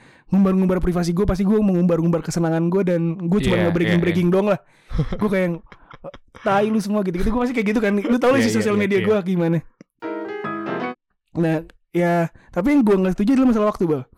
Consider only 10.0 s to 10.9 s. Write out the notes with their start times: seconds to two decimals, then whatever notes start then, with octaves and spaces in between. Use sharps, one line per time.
10.02 G#3 D#4 E4 A#4
10.25 G4 G#4
10.44 G#2 E4 D#6 G#6
10.66 C3 F3 G#3 A#3 C4
10.80 B3 F#4 C#7